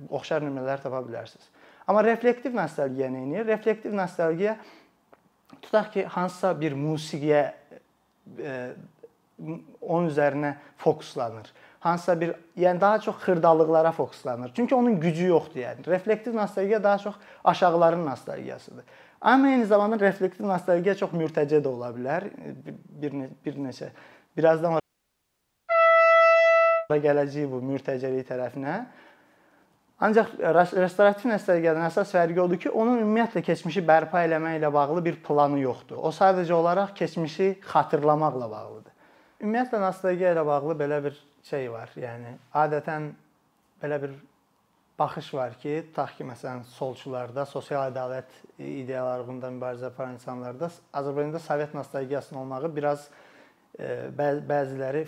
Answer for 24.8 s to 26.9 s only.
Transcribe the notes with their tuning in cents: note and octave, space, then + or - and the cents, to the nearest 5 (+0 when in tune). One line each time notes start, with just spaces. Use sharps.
E5 +5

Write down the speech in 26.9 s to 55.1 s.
ora gələcəyik bu mürtəcəlik tərəfinə. Ancaq restorativ nəsəlgədən əsas fərqi odur ki, onun ümumiyyətlə keçmişi bərpa eləməklə bağlı bir planı yoxdur. O sadəcə olaraq keçmişi xatırlamaqla bağlıdır. ümumiyyətlə nostalgiya ilə bağlı belə bir şey var. Yəni adətən belə bir baxış var ki, tutaq ki, məsələn, solçularda, sosial ədalət ideyalarında mübarizə aparan insanlarda Azərbaycanda Sovet nostalgiyasının olmağı biraz e, bəziləri